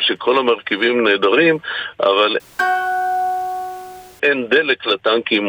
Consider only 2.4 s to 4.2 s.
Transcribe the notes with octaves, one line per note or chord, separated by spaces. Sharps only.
F#4 G6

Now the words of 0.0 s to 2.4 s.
שכל המרכיבים נהדרים, אבל